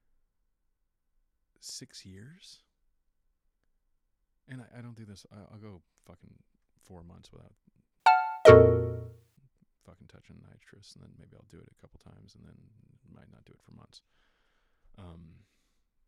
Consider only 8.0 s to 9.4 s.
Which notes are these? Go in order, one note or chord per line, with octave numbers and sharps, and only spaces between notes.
F#5 A5 F6
F2 A#2 F#4 A4 A#4 D#5